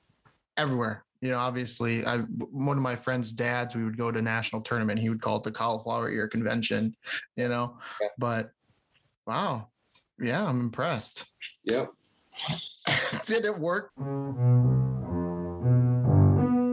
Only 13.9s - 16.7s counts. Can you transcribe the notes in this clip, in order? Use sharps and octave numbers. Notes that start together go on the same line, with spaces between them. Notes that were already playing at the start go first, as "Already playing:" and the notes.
C#3
B2
C2
F2
B2
G1
B3